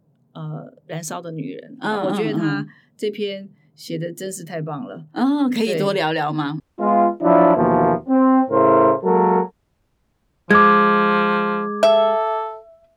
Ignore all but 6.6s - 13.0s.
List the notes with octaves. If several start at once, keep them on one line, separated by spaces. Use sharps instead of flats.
G#3 B3 F4
F3 F#3 D4 E4
D#2 B2 E3 F3 A#3
C4
A2 C#3 E4 A#4 C5
F#3 G#3 A#3 A4 A#4
F3 G#3 D6 G#6
A4 E5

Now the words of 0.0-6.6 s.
呃《燃烧的女人》。嗯，我觉得他这篇写的真是太棒了。哦，可以多聊聊吗？